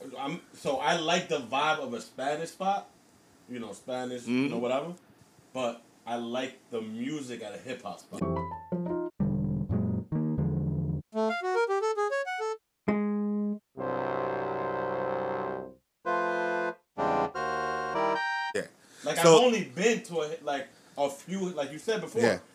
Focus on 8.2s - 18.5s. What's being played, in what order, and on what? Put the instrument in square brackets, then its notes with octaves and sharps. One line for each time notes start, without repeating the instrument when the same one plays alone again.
[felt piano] F2 E3 C4 G4 C#6
B5
A5
F3
D#4 F4
[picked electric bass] E1 D3 G3
F#2 A#2 F#3 G#3
D#3 A#3
E2 D3 F3 G#3
[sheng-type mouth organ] A3
F5
F#4
A#4
G4
A4
G#4
C#5
F#5
A4
[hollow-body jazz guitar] G#3
[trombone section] C2 G2 C3 F#3 C5
[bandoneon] F3 A3 F4 B4 C5
E2 C#3 G3 G#3 C4 D4
D#2 F#4 C5 F6
D#3 G3 E4 A#4 D5
G5 A#5 G6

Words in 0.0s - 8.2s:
I'm so I like the vibe of a Spanish spot, you know, Spanish, you Mm-hmm. know, whatever. But I like the music at a hip hop spot.